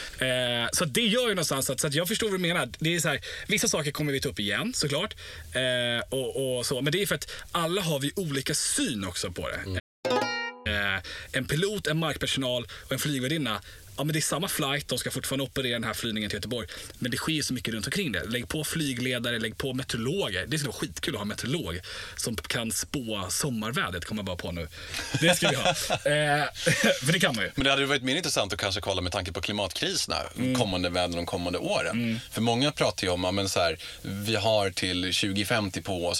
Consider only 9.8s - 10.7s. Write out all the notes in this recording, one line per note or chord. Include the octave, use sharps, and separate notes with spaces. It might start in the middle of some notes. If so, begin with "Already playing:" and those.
F3
B3
G#4
A#4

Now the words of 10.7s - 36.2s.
Eh, en pilot, en markpersonal och en flygvärdinna Ja, men det är samma flight, de ska fortfarande operera den här flygningen till Göteborg. Men det sker så mycket runt omkring det. Lägg på flygledare, lägg på meteorologer. Det skulle vara skitkul att ha en meteorolog som kan spå sommarvädret, kommer jag bara på nu. Det ska vi ha. Eh, för det kan man ju. Men det hade varit mer intressant att kanske kolla med tanke på klimatkriserna, Mm. kommande väder de kommande åren. För många pratar ju om, ja, men så här, vi har till 2050 på oss